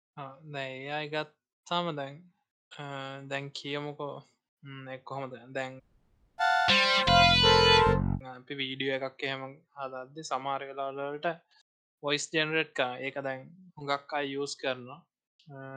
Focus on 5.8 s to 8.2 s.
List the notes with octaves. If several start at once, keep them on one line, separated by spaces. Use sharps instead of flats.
F5 F#5 A5
G3 C5
F1 B4 F5
A4 A#4 C5 A5
F#1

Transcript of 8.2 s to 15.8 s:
අපි වීඩියෝ එකක් එහෙම හදද්දි සමාර වෙලාවලට වොයිස් ජෙනරට් කා ඒක දැන් හුඟක් අයි යස් කරනවා.